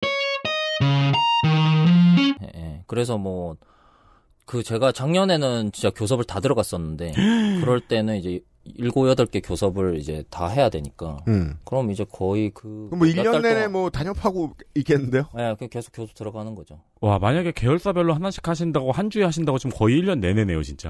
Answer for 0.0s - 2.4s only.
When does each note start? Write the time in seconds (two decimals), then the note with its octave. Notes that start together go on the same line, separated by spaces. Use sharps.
0.03 C#5
0.45 D#5
0.81 C#3
1.14 A#5
1.44 D#3
1.86 F3
2.17 C#4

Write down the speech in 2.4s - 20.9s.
예, 예. 그래서 뭐 그 제가 작년에는 진짜 교섭을 다 들어갔었는데 그럴 때는 이제 일곱 여덟 개 교섭을 이제 다 해야 되니까. 음. 그럼 이제 거의 그. 그럼 뭐몇 1년 달 내내 동안- 뭐 단협하고 있겠는데요? 네, 그 계속 교섭 들어가는 거죠. 와, 만약에 계열사별로 하나씩 하신다고 한 주에 하신다고 지금 거의 1년 내내네요, 진짜.